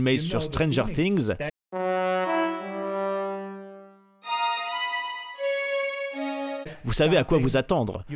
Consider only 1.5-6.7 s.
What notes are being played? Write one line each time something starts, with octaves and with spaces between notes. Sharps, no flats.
F#3
E4
G3
F5 A#5 D#6
B5
C#5 C#7
C#4 D#5